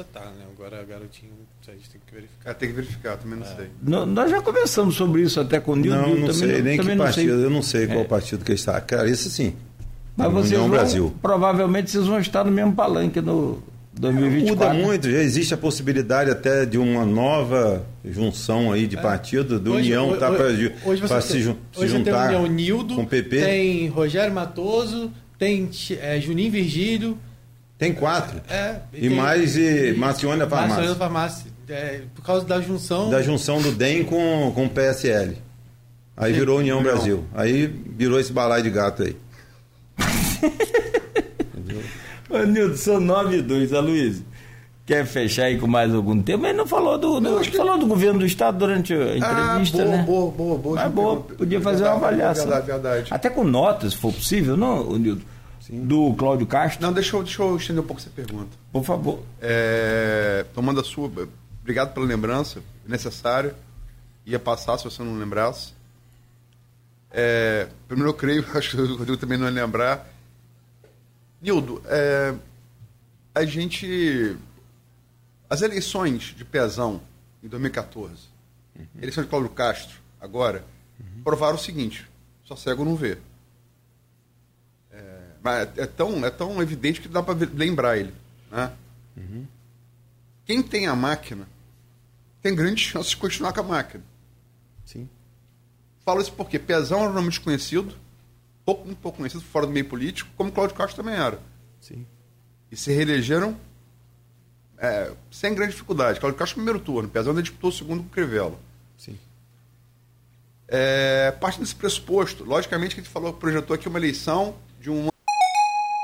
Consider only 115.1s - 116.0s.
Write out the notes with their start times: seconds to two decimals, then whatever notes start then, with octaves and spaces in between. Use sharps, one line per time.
115.28 G#5
115.41 F#5
115.55 G#5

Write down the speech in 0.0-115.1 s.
tá, né? Agora a garotinho, a gente tem que verificar. Ah, tem que verificar, também não sei. Nó- Nós já conversamos sobre isso até com o Nildo. Não, não também sei nem que não sei. partido, eu não sei qual É. partido que está. Cara, isso sim. Mas vocês União vão, Brasil. provavelmente vocês vão estar no mesmo palanque no 2024. Muda muito, já existe a possibilidade até de uma nova junção aí de partido, do Hoje- União hoje- tá para hoje você se, tem- jun- se hoje tem juntar União Nildo, com o PP. tem Rogério Matoso, tem é, Juninho Virgílio, Tem quatro. é, E mais e Marcione da Farmácia. Marcione da Farmácia. É, por causa da junção. Da junção do DEM com, com o PSL. Aí Sim, virou União União. Brasil. Aí virou esse balaio de gato aí. Ô, Nildo, são 9 e 2. A Luiz, quer fechar aí com mais algum tema? Ele não falou do, do- falou do governo do Estado durante a entrevista, ah, boa, né? boa, boa, boa. Mas boa, podia fazer uma avaliação. Verdade, verdade. Até com notas, se for possível, não, Nildo? Do Cláudio Castro, Não, deixa eu, deixa eu estender um pouco essa pergunta. por favor. É, tomando a sua, obrigado pela lembrança, necessária. Ia passar se você não lembrasse. É, primeiro, eu creio, acho que o Rodrigo também não ia lembrar. Nildo, é, a gente. As eleições de Pezão em 2014, eleição de Cláudio Castro, agora, provaram o seguinte: só cego não vê. É, mas é tão, é tão evidente que dá para lembrar ele. Né? Quem tem a máquina tem grandes chances de continuar com a máquina. Sim. Falo isso porque Pezão era um nome desconhecido, pouco, muito pouco conhecido fora do meio político, como Cláudio Castro também era. Sim. E se reelegeram é, sem grande dificuldade. Cláudio Castro primeiro turno, Pezão disputou o segundo com o Crivella. Sim. É, partindo desse pressuposto, logicamente que a gente falou, projetou aqui uma eleição de um